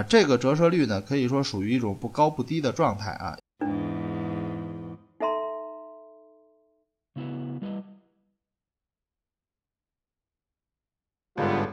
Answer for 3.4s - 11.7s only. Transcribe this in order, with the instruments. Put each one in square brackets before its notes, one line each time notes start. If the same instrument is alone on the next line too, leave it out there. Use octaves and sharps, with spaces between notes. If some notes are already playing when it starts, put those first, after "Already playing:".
[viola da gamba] E2 G#2 [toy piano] D4
[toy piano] D#4 A4 E5 A#5 C6
[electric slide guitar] C#3 B3 E4 F#4 B4
G3 E4 B4 D#5
[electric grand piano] G1 G#3 A4 [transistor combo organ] G#2 D3 [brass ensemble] G3 B3 [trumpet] F4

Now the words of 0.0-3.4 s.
这个折射率呢，可以说属于一种不高不低的状态啊。